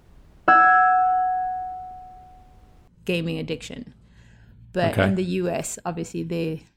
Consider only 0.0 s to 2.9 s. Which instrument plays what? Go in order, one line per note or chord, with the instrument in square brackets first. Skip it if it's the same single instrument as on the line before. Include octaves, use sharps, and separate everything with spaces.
[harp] F#5 E6 G#6